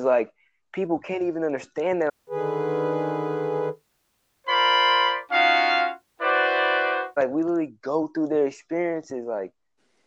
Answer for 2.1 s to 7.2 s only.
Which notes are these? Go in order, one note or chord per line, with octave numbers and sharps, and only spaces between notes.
D3 D#3 G#4 B4
F4 A#4 C5 D5 B5 C6
C#4 D#4 F4 F#4 F5
E4 F#4 B4 C5 D5